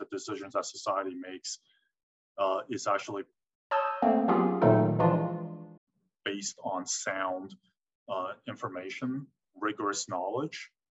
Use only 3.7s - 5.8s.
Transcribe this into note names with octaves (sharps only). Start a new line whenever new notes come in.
C#5 A5 D#6 E6 G6
A3 A#3 C4
F#3 B3 C#4 F4 G4 G#4
A#2 D#3 F#3 A3 D#4 A4
E3 F3 G#3 D4 F4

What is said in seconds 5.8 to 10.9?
based on sound uh, information rigorous knowledge